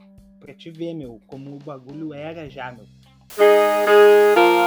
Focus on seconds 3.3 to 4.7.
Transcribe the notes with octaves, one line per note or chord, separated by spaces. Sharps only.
G#3 D#4 G#4
G#3 D#4 G#4
F3 A#3 F4 A#4